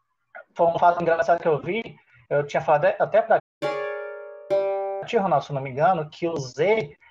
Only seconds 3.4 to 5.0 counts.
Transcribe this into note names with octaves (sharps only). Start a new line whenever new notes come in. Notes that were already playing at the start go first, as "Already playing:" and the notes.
G#4 A#4 C#5 D5
G3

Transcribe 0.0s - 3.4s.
foi um fato engraçado que eu vi. Eu tinha falado até para